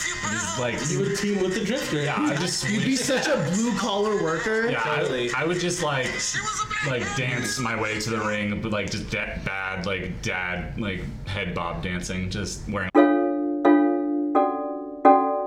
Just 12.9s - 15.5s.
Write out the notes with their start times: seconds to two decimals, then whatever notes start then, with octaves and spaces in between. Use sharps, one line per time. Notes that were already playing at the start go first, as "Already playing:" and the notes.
12.95 D4 F4 A4 C#5 F5
13.65 D4 F4 A4 C#5 F5
14.35 C#4 F#4 A4 D5 F#5
15.05 C#4 F#4 A4 D5 F#5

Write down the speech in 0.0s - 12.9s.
just like You would team with the drifter. yeah I just You'd be such a blue collar worker. yeah I, I would just like She was a black like dance my way to the ring but like just da- bad like dad like head bob dancing just wearing